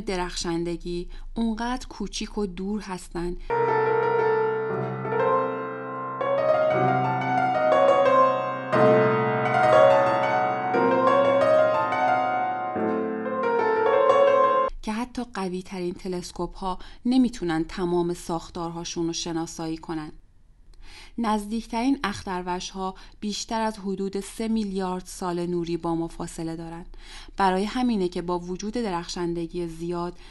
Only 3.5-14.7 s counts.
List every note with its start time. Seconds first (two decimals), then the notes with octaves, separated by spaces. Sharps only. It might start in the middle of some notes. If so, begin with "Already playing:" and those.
Already playing: C2 A4 A#4
3.68 A4
3.86 A#4
4.03 A#4
4.19 A4
4.69 C2 C3 F#3
5.05 A4
5.12 A#4
5.19 C5
6.21 C#5
6.38 D#5
6.49 D#5
6.54 F5
6.70 C2 C3 F#3 F#5
6.88 F5
7.04 A5
7.21 F#5
7.37 F5
7.55 D#5
7.72 C#5
7.88 C#5
8.05 C5
8.72 C2 A#2 A3 D#5
9.45 F#5
9.54 F5
9.63 D#5
9.73 C#5
9.90 A5
10.06 A5
10.23 F#5
10.74 A#2 F#3 C4 A#4
10.91 C5
11.07 C#5
11.25 C#5
11.41 D#5
11.58 F5
11.74 A5
11.92 F#5
12.08 F5
12.76 A2 F#3 A3 C4
13.25 C5
13.43 A#4
13.59 A4
13.76 A#4
13.86 C#5
13.93 C5
14.09 C#5
14.27 C5
14.44 C5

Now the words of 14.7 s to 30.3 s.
که حتی قوی ترین تلسکوپ ها نمی‌تونن تمام ساختارهاشون رو شناسایی کنند. نزدیکترین اختروش ها بیشتر از حدود سه میلیارد سال نوری با ما فاصله دارند. برای همینه که با وجود درخشندگی زیاد